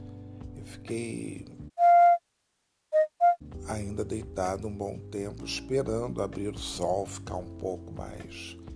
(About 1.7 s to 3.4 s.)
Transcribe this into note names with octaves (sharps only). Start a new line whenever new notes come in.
F5
D#5
F5